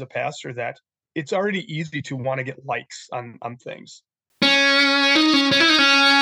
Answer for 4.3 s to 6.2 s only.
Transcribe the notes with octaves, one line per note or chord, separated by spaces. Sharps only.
C#4
D#4
C#4
C#4
E4
D#4
C#4